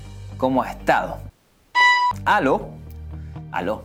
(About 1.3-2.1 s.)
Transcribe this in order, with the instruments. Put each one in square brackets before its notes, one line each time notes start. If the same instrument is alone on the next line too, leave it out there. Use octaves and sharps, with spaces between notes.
[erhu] B5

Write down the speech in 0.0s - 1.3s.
cómo ha estado.